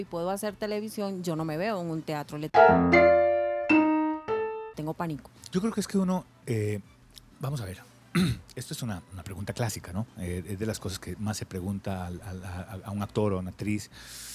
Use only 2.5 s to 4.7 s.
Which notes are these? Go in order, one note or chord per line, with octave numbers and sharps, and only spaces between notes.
A4 A#4 E5 F#5 G#5
F2
F4 D5 C7
D#4 E7
A4